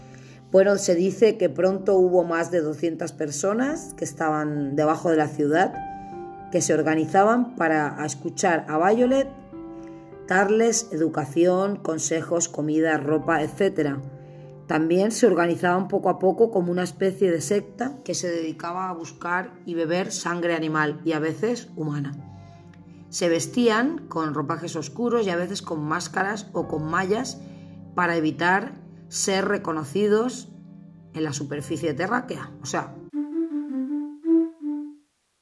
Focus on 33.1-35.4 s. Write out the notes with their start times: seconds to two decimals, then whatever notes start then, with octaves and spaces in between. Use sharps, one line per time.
33.13 D4
33.32 E4
33.50 D4
33.69 C4
33.87 D4
34.24 E4
34.61 D4